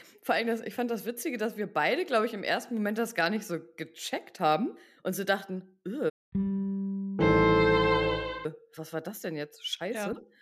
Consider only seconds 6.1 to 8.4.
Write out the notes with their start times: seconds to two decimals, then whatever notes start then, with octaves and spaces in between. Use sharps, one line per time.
6.35 G3
7.19 A1 D#3 E3 A4 C5